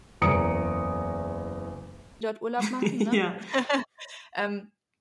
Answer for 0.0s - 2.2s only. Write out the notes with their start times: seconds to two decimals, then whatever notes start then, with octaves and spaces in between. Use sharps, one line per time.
0.21 F#1 E2 A#5 D#6 C#7 D7